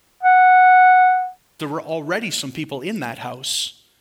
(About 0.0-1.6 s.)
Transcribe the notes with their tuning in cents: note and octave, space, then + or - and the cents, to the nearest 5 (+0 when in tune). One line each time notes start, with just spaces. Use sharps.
F#5 -5